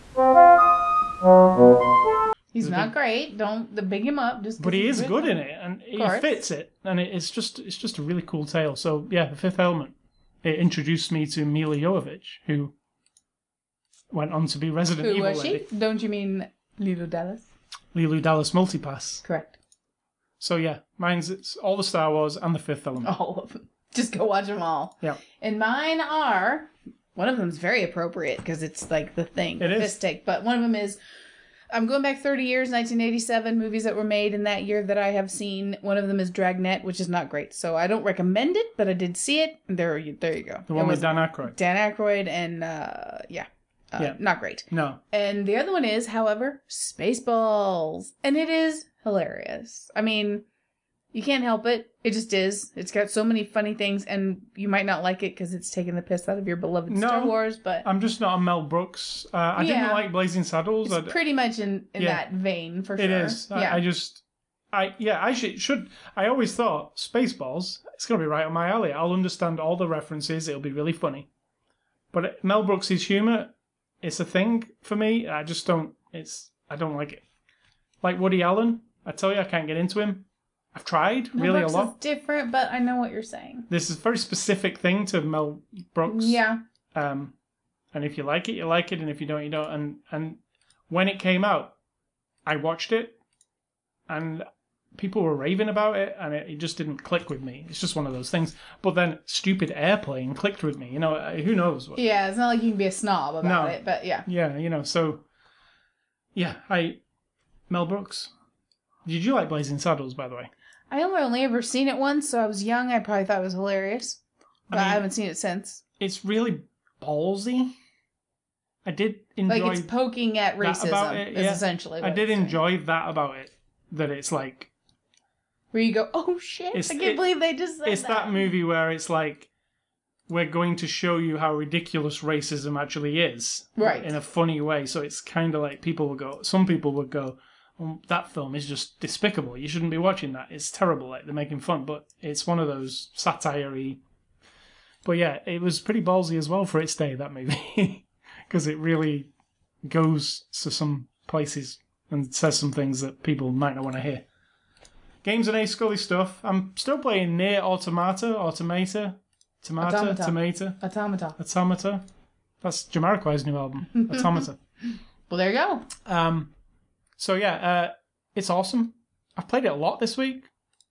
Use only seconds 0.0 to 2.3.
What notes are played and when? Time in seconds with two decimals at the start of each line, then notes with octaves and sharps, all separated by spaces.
0.17 C4
0.35 F4
0.58 D#6
1.23 F#3
1.56 B2
1.81 C6
2.06 A4